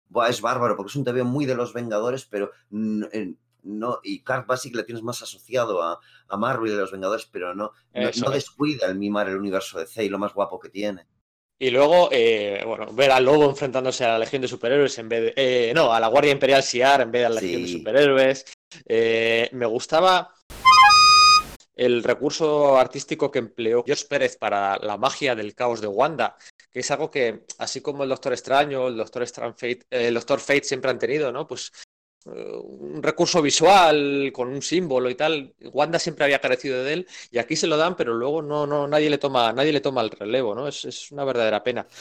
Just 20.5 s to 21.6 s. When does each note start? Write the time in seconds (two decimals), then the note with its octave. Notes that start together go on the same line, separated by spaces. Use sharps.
20.66 C6
20.71 D#6
20.77 C6
20.83 G#5
20.89 D#6